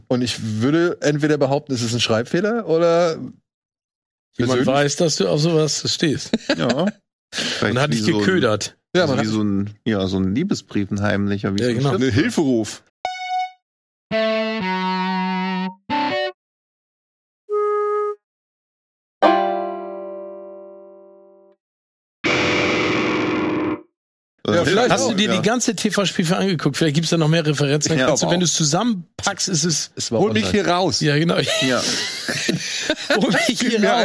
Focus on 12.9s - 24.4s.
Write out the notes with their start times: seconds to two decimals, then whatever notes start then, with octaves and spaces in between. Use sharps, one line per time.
13.05 F#5
14.12 A3 E5
14.61 F#3 A#5
15.90 C4 D4 A5
16.10 F#4 D5
17.50 G#4
19.22 G3 E4 F4 D5 G5
22.26 D#4 F4 F#4 G#4 B4 D5